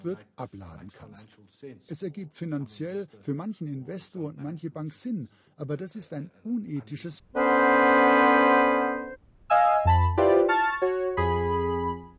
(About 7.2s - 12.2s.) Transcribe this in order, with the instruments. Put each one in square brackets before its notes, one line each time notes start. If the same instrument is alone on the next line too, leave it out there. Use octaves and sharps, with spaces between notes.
[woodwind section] D3 B3 C#4 B4 C5
[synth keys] D#5 F5 G#5 E6
F2 A5 B5
E4 F4 G4 B4 C5 D5
A5 C#6 F6 A6
F#4 C#5
F2 G#4 B5